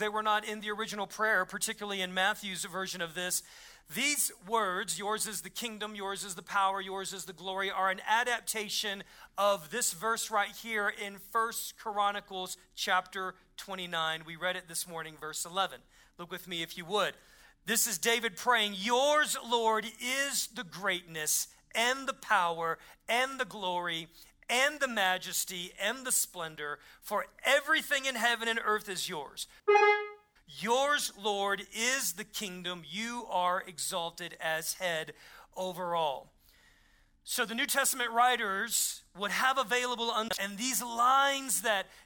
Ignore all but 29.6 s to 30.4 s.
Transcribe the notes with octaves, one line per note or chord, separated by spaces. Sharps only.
G#4
G#5
G#4